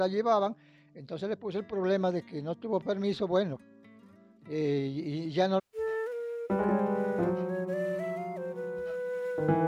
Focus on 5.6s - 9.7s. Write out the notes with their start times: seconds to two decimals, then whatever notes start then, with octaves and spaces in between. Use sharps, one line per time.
5.75 A4
6.07 B4
6.12 A#4
6.49 G3 B4
6.59 G#3
6.64 D5
6.69 G3 C#5
6.80 C5
6.87 B4
7.19 F3
7.23 F#3 C5
7.50 C#5
7.68 C#5
7.73 D5
7.99 E5
8.17 F5
8.37 C5
8.55 B4
9.38 D#3
9.48 E3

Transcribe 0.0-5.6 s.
la llevaban, entonces le puso el problema de que no tuvo permiso, bueno, eh, y ya no